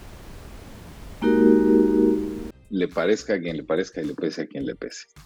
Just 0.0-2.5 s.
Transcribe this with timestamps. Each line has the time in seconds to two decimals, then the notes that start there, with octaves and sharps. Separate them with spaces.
1.21 G#3 A#3 D#4 F#4 G4 A#4